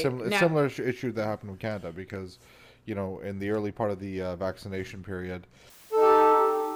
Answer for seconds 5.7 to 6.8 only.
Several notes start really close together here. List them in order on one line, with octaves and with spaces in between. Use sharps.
A4 D#4 G4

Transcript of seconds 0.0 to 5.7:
sim- Now- similar issue- issue that happened with Canada because, you know, in the early part of the uh, vaccination period,